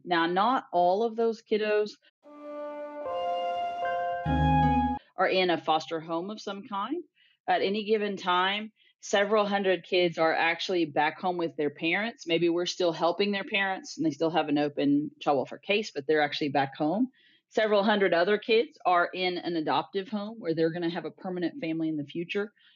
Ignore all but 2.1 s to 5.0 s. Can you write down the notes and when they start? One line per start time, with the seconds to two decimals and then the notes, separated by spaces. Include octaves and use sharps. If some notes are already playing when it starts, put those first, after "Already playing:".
2.28 D4
3.06 C5 F5
3.82 C5 G6
4.26 D2 D#3 C4 G#5
4.63 B3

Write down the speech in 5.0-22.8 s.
are in a foster home of some kind. At any given time, several hundred kids are actually back home with their parents. Maybe we're still helping their parents and they still have an open child welfare case, but they're actually back home. Several hundred other kids are in an adoptive home where they're going to have a permanent family in the future.